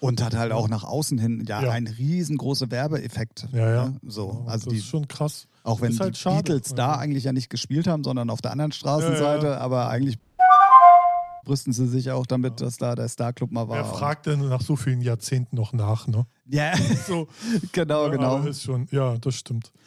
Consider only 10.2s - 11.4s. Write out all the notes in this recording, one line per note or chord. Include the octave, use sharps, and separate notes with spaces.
F#5
D6
G5
C6
F5